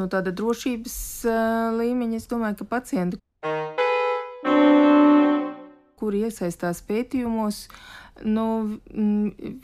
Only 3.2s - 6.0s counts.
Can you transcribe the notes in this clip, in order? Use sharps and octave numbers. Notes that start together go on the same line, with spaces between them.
D#3
G#4 A4 B4
B2 F#3 C4 D4